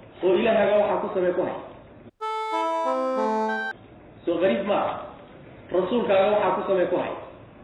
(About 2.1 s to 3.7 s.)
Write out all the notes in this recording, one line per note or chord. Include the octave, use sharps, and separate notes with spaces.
A4
E4
C4
A3
G5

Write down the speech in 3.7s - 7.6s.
Soo qariib ma ah rasuulkaaga waxaa ku samey ku hay.